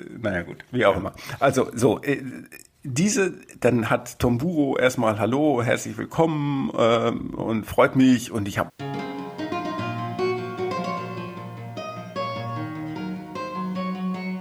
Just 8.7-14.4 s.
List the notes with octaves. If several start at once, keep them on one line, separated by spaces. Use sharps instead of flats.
C#3
A#3
C#3 C4
F2
A#2 D#4
F4
F3
D#4
A#2 F4
F3
A#2 F#4
F3
A#2 F#4
C5
F3
C#5
A#2 C5
F3
A#2
A#2
A#2 D#5
F3
A#2 C#5
A#2
D#3
D#2
F#3 A#4
D#2
D#2 C5
F#3
F#3 C#5
F#3
F#3 C#5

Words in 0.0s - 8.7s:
naja gut, wie auch immer. Also so, äh, diese, dann hat Tomburo erstmal Hallo, herzlich willkommen ähm, und freut mich und ich habe